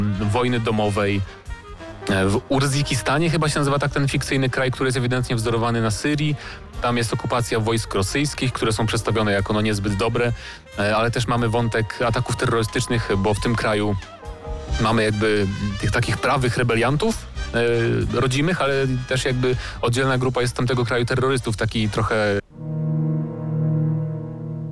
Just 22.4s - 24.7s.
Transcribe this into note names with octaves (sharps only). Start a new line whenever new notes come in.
A#2 D#3 E3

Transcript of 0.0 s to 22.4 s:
wojny domowej, E, w Urzykistanie chyba się nazywa tak ten fikcyjny kraj, który jest ewidentnie wzorowany na Syrii. Tam jest okupacja wojsk rosyjskich, które są przedstawione jako no niezbyt dobre, e, ale też mamy wątek ataków terrorystycznych, bo w tym kraju mamy jakby tych takich prawych rebeliantów rodzimych, ale też jakby oddzielna grupa jest z tamtego kraju terrorystów, taki trochę